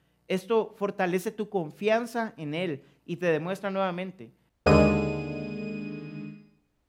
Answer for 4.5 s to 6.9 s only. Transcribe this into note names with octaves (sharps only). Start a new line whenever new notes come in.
D#2 D3 G#3 D#7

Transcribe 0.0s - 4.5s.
Esto fortalece tu confianza en Él y te demuestra nuevamente